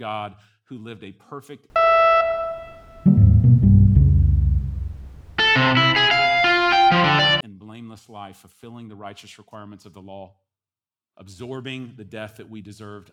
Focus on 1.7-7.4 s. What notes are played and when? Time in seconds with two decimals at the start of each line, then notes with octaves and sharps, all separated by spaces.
1.76 E5
3.06 D3 F#3 G3 A#3
3.17 D#2 G#2
3.44 B2 A#3
3.62 B1 G2 G3
3.95 C2 F2 C#3
5.39 A4
5.56 C3
5.77 E4
5.96 G#4
6.11 F5
6.44 F4
6.72 G5
6.92 F3
7.04 D3
7.19 D5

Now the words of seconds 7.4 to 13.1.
and blameless life, fulfilling the righteous requirements of the law, absorbing the death that we deserved